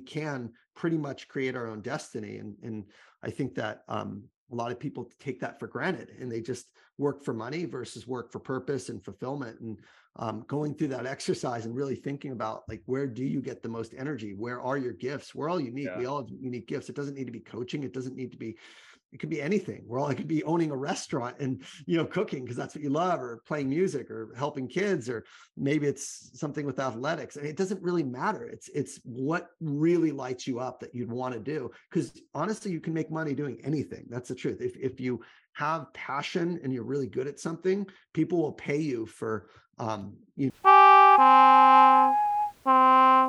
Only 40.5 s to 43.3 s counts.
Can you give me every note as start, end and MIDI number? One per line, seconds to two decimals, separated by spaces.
40.65 41.17 67
40.65 42.44 80
41.19 42.08 60
42.67 43.25 60